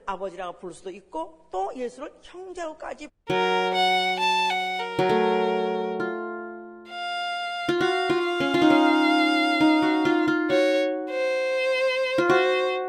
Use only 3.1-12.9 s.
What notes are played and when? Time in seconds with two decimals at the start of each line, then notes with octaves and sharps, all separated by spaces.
3.30 F#3 A#4
3.75 F#5
4.20 A5
4.50 F#5
4.80 A#4
4.99 F#3
5.09 A3
6.00 F4
6.90 F5
7.69 F4
7.80 F#4 F5
8.10 F4
8.25 F5
8.40 C#4
8.54 F4
8.62 D#4
8.70 C#4
9.61 D#4
9.82 F#4
10.05 F4
10.28 F4
10.50 F#4 C#5
11.10 C5
12.18 F4
12.30 F#4 C5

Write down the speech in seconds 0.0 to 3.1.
아버지라고 부를 수도 있고 또 예수를 형제라고까지